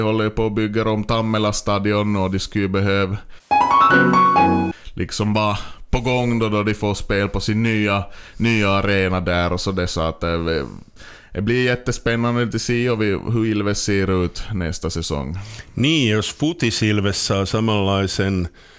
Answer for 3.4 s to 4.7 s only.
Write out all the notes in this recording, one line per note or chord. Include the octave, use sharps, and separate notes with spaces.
G#5
B5
C#6
E6
C#3 F#3 B3 F#6
C#6
F#2 E3 B3 G#5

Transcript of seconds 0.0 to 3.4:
håller ju på att bygga om Tammela stadion och de skulle behöva